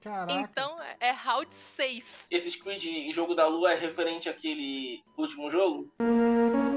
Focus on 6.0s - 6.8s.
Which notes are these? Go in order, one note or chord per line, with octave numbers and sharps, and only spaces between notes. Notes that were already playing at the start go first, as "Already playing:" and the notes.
Already playing: A#3
C#4